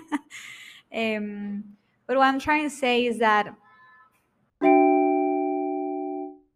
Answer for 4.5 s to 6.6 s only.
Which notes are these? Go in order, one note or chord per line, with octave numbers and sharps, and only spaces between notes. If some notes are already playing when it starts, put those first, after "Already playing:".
D4 F#4 E5 G5 D7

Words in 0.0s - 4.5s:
um, but what I'm trying to say is that